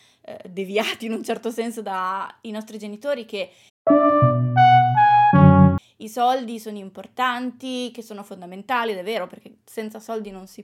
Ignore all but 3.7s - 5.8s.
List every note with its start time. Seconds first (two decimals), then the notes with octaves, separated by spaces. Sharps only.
3.87 D4 D5 E5
4.22 B2
4.57 F#5
4.96 G#5
5.33 F#2 D3 F#3 C#4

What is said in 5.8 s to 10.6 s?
i soldi sono importanti, che sono fondamentali, ed è vero, perché senza soldi non, si